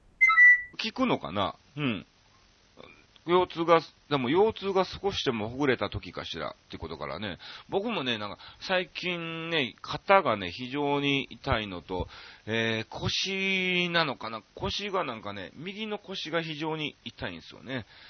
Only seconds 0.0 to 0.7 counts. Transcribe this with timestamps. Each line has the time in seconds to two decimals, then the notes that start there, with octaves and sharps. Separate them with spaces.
0.21 C7
0.29 E6
0.36 B6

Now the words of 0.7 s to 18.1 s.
聞くのかな？うん。腰痛が、でも腰痛が少しでもほぐれた時かしら？ってことからね、僕もね、なんか最近ね、肩がね、非常に痛いのと、えー、腰なのかな？腰がなんかね、右の腰が非常に痛いんですよね。